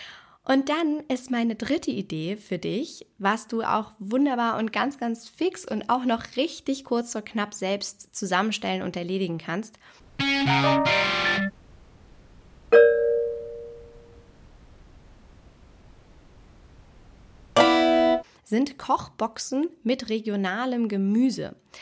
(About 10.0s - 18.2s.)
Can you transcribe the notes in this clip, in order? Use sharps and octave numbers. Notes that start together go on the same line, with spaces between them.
C#4
C#3 F#5 A#5
D5 D#5 A#5
G3 F4
A6
A#4 C#5 D5 E6
B3 E4 D5 F5 B5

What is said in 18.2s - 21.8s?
sind Kochboxen mit regionalem Gemüse.